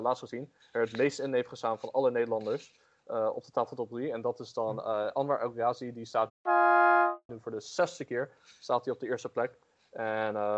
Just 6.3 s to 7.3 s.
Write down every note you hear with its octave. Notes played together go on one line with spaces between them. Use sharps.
F4 D#5 F5 G#5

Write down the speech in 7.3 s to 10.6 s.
nu voor de zesde keer staat hij op de eerste plek. En